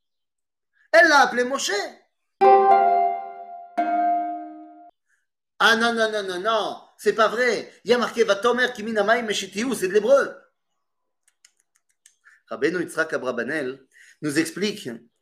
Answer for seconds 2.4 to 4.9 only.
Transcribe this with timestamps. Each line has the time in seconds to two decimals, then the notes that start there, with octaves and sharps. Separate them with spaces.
2.41 G4 C5
2.71 F5
3.78 D#4 F5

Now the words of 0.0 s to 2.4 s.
Elle l'a appelé Moshe.